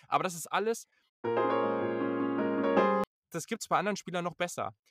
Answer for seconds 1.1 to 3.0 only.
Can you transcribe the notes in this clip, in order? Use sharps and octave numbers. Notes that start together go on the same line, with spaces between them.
A#2 A#4
G#4 C5
C#4
A#4 C#5
G#3
A#2
C#4
C#4
G#3 A#4
C#4
A#4 C#5
G3 G#4 C5